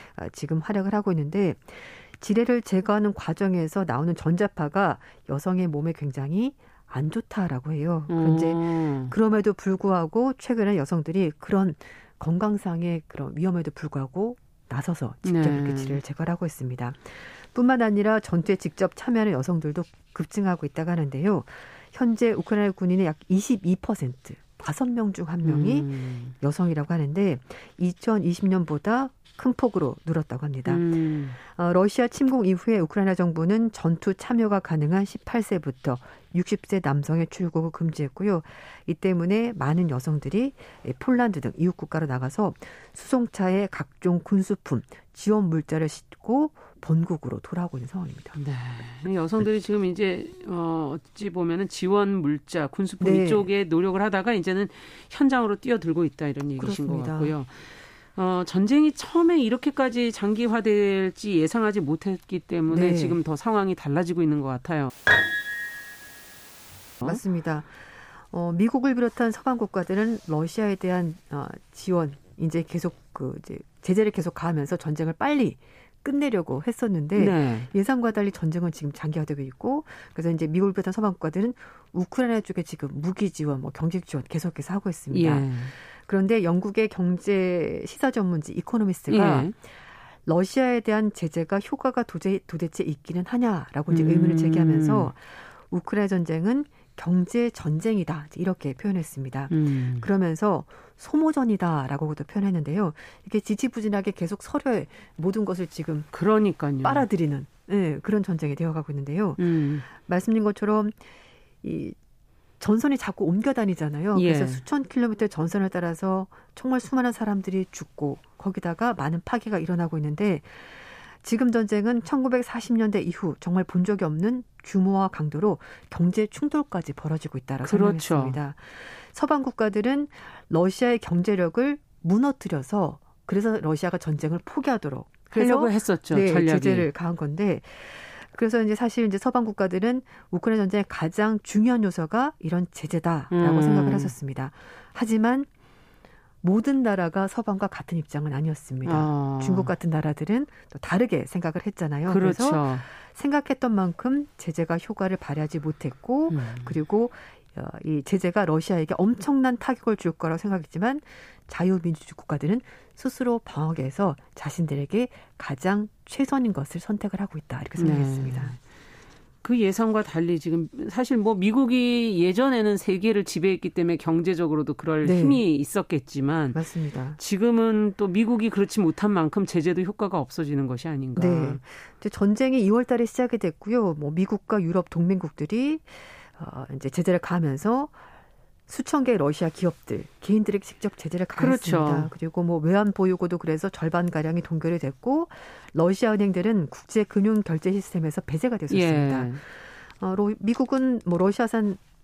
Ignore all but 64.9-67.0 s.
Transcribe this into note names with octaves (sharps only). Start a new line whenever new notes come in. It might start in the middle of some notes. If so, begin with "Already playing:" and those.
G#6 A#6